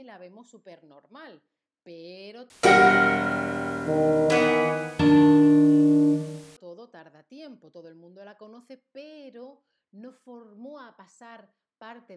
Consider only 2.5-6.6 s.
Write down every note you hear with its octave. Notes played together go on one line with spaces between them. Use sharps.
E1 G3 A#4 F#5 G5 A#6
D#3
D#3 E3 B3
D#3 D4 A5